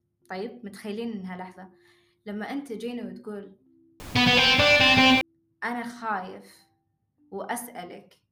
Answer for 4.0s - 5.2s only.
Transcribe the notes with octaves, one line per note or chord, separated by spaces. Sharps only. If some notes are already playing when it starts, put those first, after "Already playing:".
B3
B3
C4
D4
C4
C4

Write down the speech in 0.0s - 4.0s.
طيب متخيلين إنها لحظة؟ لما أنت جينا وتقول